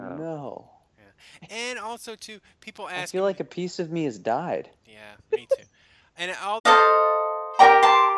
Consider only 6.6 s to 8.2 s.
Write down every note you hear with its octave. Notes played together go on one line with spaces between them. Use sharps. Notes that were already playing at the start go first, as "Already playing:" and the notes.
A4 C5 D#5 F5 A5
G4 A#4 D5 G5 A#5
A5 C6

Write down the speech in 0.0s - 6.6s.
oh. no. And also too, people ask. I feel like a piece of me has died. Yeah, me too. and all